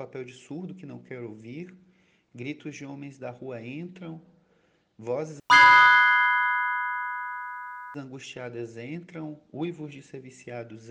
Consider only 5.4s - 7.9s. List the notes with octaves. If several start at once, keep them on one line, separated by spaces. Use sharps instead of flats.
B5 D#6 F#6 G#6 C7 G7